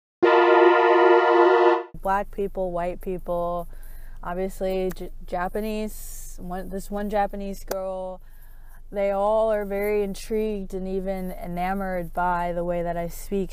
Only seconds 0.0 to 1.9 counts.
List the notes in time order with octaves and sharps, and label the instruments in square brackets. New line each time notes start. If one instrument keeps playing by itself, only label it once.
[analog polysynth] F4 F#4 A#4 D#5 A5 B5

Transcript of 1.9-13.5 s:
Black people, white people, obviously J- Japanese, one, this one Japanese girl they all are very intrigued and even enamored by the way that I speak.